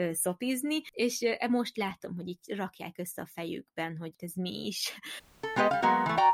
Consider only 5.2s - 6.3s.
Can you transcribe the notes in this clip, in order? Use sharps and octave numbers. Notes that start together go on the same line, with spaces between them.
A4
G#3 B3 G4 B4 D#5
G3 F5
F#3 G#3 A#3 B3 F#4
E3 A3
F#4 D5 G5 A#5